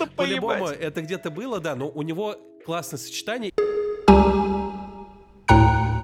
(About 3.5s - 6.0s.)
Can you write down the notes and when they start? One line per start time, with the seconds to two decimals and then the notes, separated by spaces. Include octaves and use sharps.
3.58 G#4
4.08 C#2 G3 G4 G#5 A#5 E6
5.48 D2 A2 G5 A#5 F#6 C#7